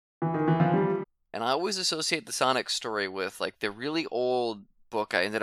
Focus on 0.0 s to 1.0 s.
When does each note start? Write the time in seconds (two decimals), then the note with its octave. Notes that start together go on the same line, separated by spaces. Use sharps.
0.22 E3
0.34 D#3
0.48 E3
0.60 F3
0.74 G3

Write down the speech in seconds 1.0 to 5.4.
And I always associate the Sonic story with like the really old book I ended